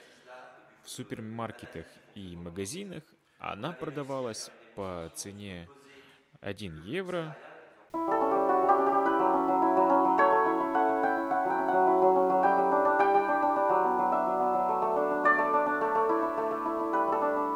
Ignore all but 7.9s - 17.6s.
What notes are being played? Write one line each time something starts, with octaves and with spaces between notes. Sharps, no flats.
E4
G3 A4
C#4
G3 G4
E4 F#4
G3
G4
C#4
G4
G3
E4 B4
F#3
C#4
F#3
E4
F#3
C#4
F#3
A3 C#5
A3
E4
E4
A3 F#5
A3
E4 G5
E4
E4 F#5
F#3
G5
C#4
F#3 F#5
E4
F#3
C#4
F#3
G3 G5
G3
D4
D4
G3 G5
G3
D4
D4
D4
F#3
B3
F#3
D4 E5
F#3
B3
F#3
A3
A3
D4
D4
A3 D5
A3
D4
D4
A3
A3
E4
E4
A3
A3
E4
E4
G3 B4
G3 A4
D4
D4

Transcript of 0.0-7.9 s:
В супермаркетах и магазинах она продавалась по цене 1 евро